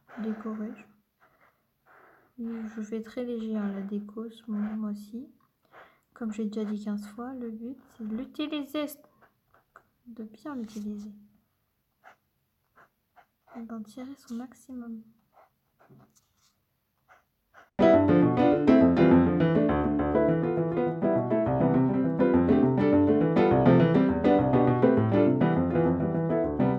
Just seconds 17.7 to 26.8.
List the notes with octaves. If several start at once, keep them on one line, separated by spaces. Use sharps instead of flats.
G3 B3 E4
G2
D3 F3
B2
B3 D4 F4
D3
A3 C4 E4
F2
E3 G3 C4 F4
F2
D3 F3
E3
A3 D4
D2
D3 A3
D2
D3 A3 E4 B4
E3
B3 F4 A4
E3
F4
B3
E3
G3 B3 E4
B2
A3 E4 A4
C2
C3 E3 G3 B3
C3
G3 C4
E3
G3 C4 F4 B4
F2
D3 A3 C4 G4
C3
G3 D4 A4
G2
D3 A3
E3
G3 B3 F4 A4
C2
C3 F3 A3
E3
G3 C4 G4
E2
D3 G3 B3 D4
C2
B2 B3 D4 G4
B2
A3 C4 G4 B4
A2
G3 D4 F4 A4
C3
E3 G3 B3
F2
E3 B3 F4
F2
E3 G3 B3
E3
B3 E4 A4
D2
C3 G3 B3